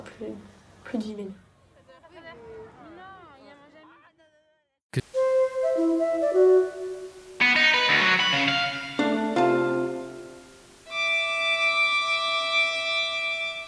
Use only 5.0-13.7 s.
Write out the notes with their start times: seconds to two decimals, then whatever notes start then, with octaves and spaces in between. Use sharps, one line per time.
5.14 C5
5.62 E5
5.77 E4
5.99 E5
6.21 D5
6.33 F#4
7.41 B3
7.56 D#4
7.74 B4
7.89 D2
8.01 F#3
8.20 B5
8.32 C#3
8.48 F5
8.99 A3 D4
9.36 C3 F4 A5
10.89 E5 D6